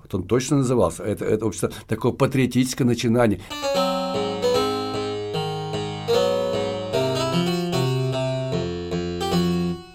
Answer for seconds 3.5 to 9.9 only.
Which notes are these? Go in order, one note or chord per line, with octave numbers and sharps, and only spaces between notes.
D4
C#4
F#3 C4
G#2
B3
G#2 C4
G#2
D#3
G#2
A#3
F#3 B3
G#2
C3 A#3
D#4
E4
F3
F#4
C3 F#4
C3
F2
F2
G4
F2 F#4